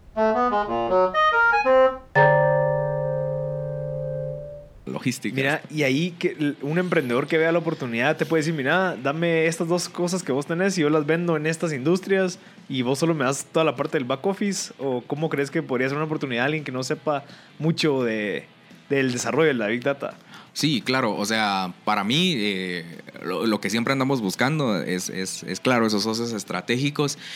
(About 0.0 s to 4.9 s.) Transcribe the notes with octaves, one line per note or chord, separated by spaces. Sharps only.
A3
B3
G#3
A#2
F#3
D#5
A#4
G#5
C4
D3 G#4 C5 D5 G5 A#5 A6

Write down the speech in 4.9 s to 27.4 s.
logística. Mira, y ahí que un emprendedor que vea la oportunidad te puede decir, mira, dame estas dos cosas que vos tenés y yo las vendo en estas industrias y vos solo me das toda la parte del back office o cómo crees que podría ser una oportunidad a alguien que no sepa mucho de, del desarrollo de la Big Data. Sí, claro. O sea, para mí, eh, lo, lo que siempre andamos buscando es, es, es, claro, esos socios estratégicos